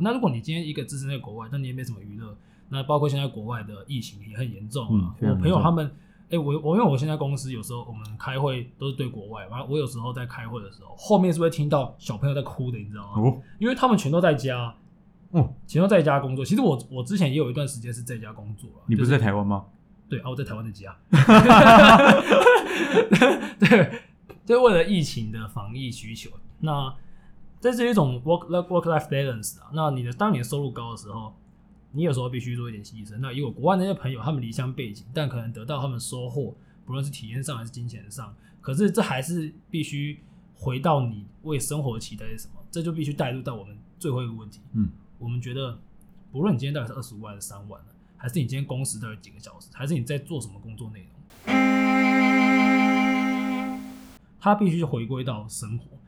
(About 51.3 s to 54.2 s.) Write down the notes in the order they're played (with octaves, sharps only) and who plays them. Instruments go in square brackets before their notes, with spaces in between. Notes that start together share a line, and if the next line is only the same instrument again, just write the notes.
[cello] G#3 C4